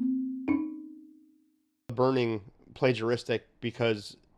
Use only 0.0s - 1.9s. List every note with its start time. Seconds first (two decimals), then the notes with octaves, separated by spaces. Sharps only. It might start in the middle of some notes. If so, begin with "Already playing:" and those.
Already playing: A#3 C4
0.48 C#4 D#4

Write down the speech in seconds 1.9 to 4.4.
Burning plagiaristic because